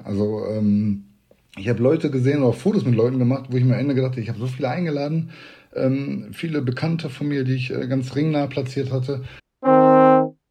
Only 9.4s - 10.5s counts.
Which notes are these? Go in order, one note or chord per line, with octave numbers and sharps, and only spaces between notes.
D#3 C4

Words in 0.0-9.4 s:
Also ähm, ich habe Leute gesehen oder Fotos mit Leuten gemacht, wo ich mir am Ende gedacht habe, ich habe so viele eingeladen, ähm, viele Bekannte von mir, die ich äh, ganz ringnah platziert hatte,